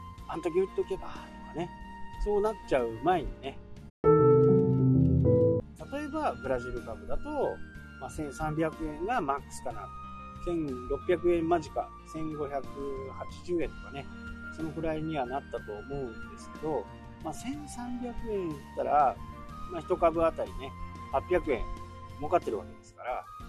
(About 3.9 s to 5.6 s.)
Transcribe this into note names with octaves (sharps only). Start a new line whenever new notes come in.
D#3 A4
C3
C3
F#3
C3
C3
E2
C3
A2 B4
A2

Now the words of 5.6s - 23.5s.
例えばブラジル株だと、まあ、1300円がマックスかな。1600円間近、1580円とかね、そのくらいにはなったと思うんですけど、まあ、1300円言ったら、まあ、1株あたりね、800円 儲かってるわけですから、